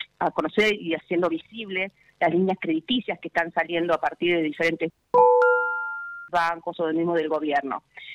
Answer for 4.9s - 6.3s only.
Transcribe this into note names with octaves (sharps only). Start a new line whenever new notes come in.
B4 A5 B5
F6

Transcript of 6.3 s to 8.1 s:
bancos o del mismo del gobierno.